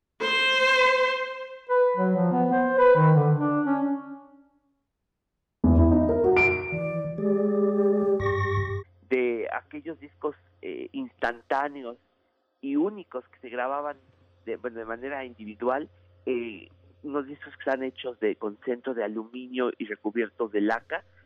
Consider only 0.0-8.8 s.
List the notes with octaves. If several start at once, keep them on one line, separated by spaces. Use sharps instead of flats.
C5
B4
F#3
F3
B3
C5
B4
D#3
D3
D4
C#4
E2
E4
D#4
A#4
F#4
D7
E3 D5
G#3 G4 G#4 D5
G2 C#6 A#6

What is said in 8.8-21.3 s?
de aquellos discos eh, instantáneos y únicos que se grababan de, manera individual, eh, unos discos que están hechos de con centro de aluminio y recubiertos de laca.